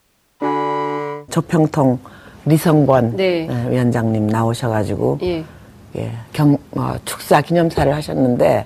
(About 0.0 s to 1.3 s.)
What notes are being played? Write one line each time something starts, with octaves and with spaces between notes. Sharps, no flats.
D3 D4 F#4 G#5 B5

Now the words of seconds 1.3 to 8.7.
조평통 리성권 네. 예, 위원장님 나오셔가지고, 예. 예, 경, 어, 축사 기념사를 하셨는데,